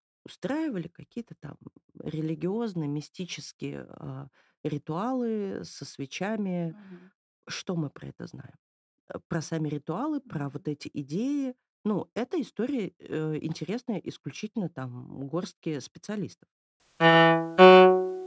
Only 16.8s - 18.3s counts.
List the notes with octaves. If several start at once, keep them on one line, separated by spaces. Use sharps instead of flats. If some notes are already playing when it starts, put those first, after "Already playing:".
E3
F#3